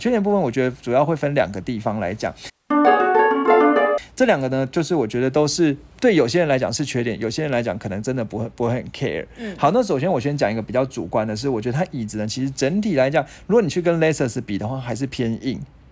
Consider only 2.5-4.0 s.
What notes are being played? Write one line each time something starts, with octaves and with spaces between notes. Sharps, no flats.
D4
G#4 C#5 F#5
F#4
A4 C#5
C#4
F4 A4 F5
D4
G#4 D5 F5